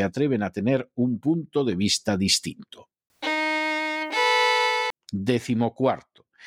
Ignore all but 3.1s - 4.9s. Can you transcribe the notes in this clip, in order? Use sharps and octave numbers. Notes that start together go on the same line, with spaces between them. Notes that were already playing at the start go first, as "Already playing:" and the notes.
D#4
A4 B4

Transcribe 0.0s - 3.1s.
atreven a tener un punto de vista distinto.